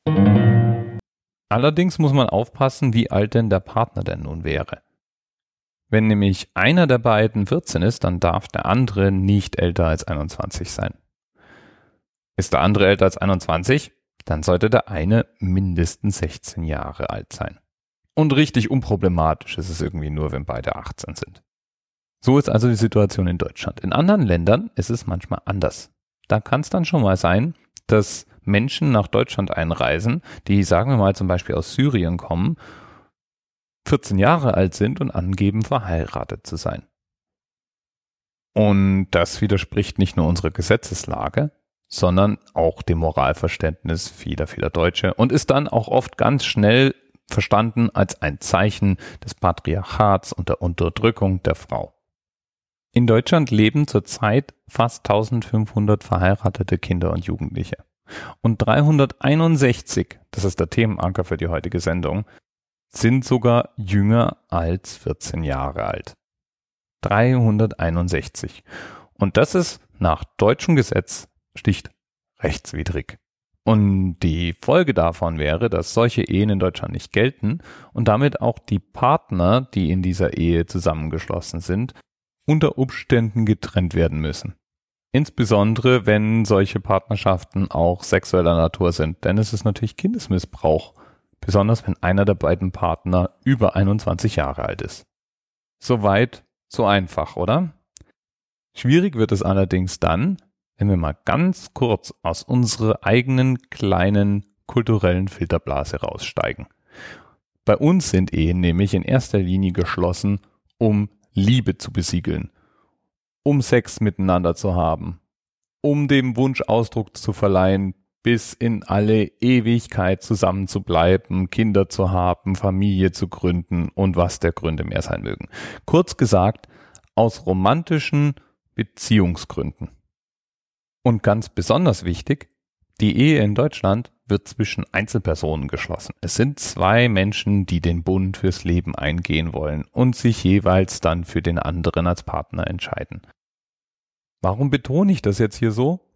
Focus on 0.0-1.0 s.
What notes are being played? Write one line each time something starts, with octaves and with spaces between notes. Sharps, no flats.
D#3
G2
G#2
A#2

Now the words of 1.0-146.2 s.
Allerdings muss man aufpassen, wie alt denn der Partner denn nun wäre. Wenn nämlich einer der beiden 14 ist, dann darf der andere nicht älter als 21 sein. Ist der andere älter als 21, dann sollte der eine mindestens 16 Jahre alt sein. Und richtig unproblematisch ist es irgendwie nur, wenn beide 18 sind. So ist also die Situation in Deutschland. In anderen Ländern ist es manchmal anders. Da kann es dann schon mal sein, dass Menschen nach Deutschland einreisen, die, sagen wir mal, zum Beispiel aus Syrien kommen 14 Jahre alt sind und angeben, verheiratet zu sein. Und das widerspricht nicht nur unserer Gesetzeslage, sondern auch dem Moralverständnis vieler, vieler Deutsche und ist dann auch oft ganz schnell verstanden als ein Zeichen des Patriarchats und der Unterdrückung der Frau. In Deutschland leben zurzeit fast 1500 verheiratete Kinder und Jugendliche. Und 361, das ist der Themenanker für die heutige Sendung, sind sogar jünger als 14 Jahre alt. 361. Und das ist nach deutschem Gesetz schlicht rechtswidrig. Und die Folge davon wäre, dass solche Ehen in Deutschland nicht gelten und damit auch die Partner, die in dieser Ehe zusammengeschlossen sind, unter Umständen getrennt werden müssen. Insbesondere wenn solche Partnerschaften auch sexueller Natur sind, denn es ist natürlich Kindesmissbrauch besonders wenn einer der beiden Partner über 21 Jahre alt ist. Soweit, so einfach, oder? Schwierig wird es allerdings dann, wenn wir mal ganz kurz aus unserer eigenen kleinen kulturellen Filterblase raussteigen. Bei uns sind Ehen nämlich in erster Linie geschlossen, um Liebe zu besiegeln, um Sex miteinander zu haben, um dem Wunsch Ausdruck zu verleihen, bis in alle Ewigkeit zusammen zu bleiben, Kinder zu haben, Familie zu gründen und was der Gründe mehr sein mögen. Kurz gesagt, aus romantischen Beziehungsgründen. Und ganz besonders wichtig, die Ehe in Deutschland wird zwischen Einzelpersonen geschlossen. Es sind zwei Menschen, die den Bund fürs Leben eingehen wollen und sich jeweils dann für den anderen als Partner entscheiden. Warum betone ich das jetzt hier so?